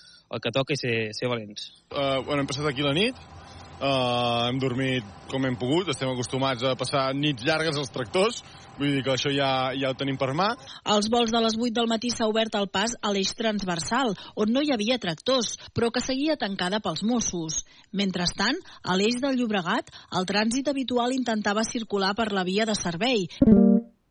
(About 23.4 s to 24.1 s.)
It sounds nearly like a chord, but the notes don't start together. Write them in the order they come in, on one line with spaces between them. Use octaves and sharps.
C#4 A3 G3 A#3